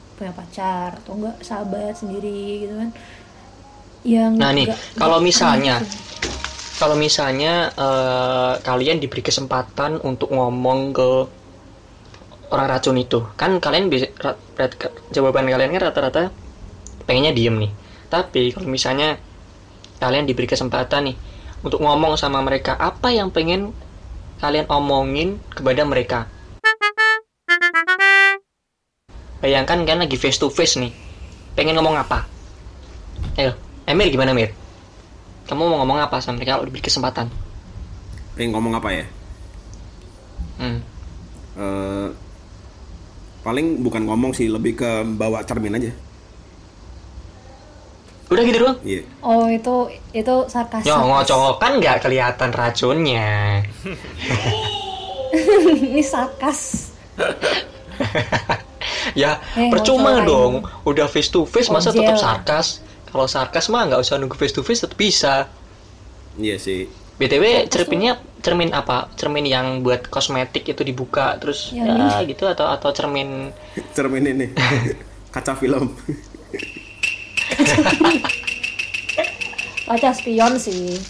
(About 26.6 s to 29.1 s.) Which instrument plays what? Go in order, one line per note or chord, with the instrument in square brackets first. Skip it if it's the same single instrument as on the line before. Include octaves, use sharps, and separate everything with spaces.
[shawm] A4
G#4
A4
F4
F4
E4
F#4
G4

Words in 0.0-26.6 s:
punya pacar atau enggak sahabat sendiri gitu kan. Yang Nah nih, nggak- kalau misalnya kalau misalnya eh, kalian diberi kesempatan untuk ngomong ke orang racun itu kan kalian bisa rat- jawaban kalian kan rata-rata pengennya diem nih. Tapi kalau misalnya kalian diberi kesempatan nih untuk ngomong sama mereka apa yang pengen kalian omongin kepada mereka